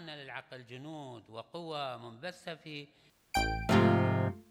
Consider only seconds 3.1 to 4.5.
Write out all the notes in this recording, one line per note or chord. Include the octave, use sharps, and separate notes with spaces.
A1 G5 D7
G#2 C3 F3 A3 F4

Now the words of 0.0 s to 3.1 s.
أن للعقل جنود وقوى منبثه في